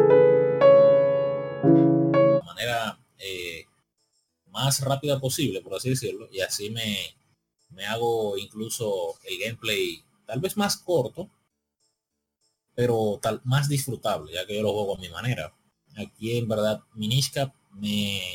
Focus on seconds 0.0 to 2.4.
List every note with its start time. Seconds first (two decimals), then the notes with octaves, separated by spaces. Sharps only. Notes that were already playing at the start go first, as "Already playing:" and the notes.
Already playing: C#3 E3 G#4 A4 B4
0.10 B4
0.61 C#5
1.63 C#3 E3
2.14 C#5